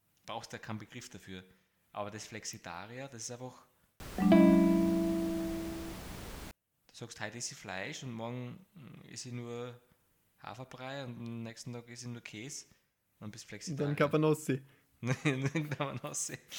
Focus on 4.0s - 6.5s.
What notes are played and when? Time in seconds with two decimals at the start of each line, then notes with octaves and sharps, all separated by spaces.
4.18 F#3 G#3 D4
4.32 C#4 E4 D#5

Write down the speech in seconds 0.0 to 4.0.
brauchst du ja keinen Begriff dafür. Aber das Flexitarier, das ist einfach,